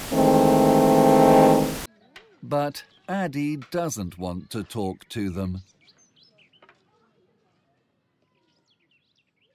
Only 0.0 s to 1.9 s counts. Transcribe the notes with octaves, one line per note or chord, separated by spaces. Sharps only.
D#3 E3 G#3 A3 C4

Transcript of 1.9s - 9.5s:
But Addy doesn't want to talk to them.